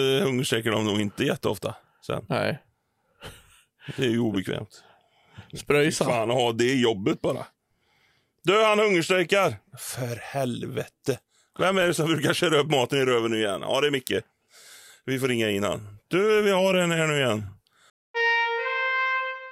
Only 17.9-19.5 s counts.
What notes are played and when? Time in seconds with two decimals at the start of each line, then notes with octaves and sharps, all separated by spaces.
18.15 A#4
18.59 C5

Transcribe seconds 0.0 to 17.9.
hungerstrejkar de nog inte jätteofta. Sen. Nej. Det är ju obekvämt. Spröjsa? Fan, ha det jobbet bara. Du, han hungerstrejkar. För helvete. Vem är det som brukar köra upp maten i röven nu igen? Ja, det är Micke. Vi får ringa in han. Du, vi har en här nu igen.